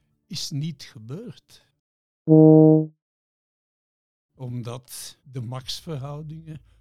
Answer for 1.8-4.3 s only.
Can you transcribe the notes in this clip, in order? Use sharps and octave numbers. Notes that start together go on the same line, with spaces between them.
D#3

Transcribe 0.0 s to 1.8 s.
is niet gebeurd.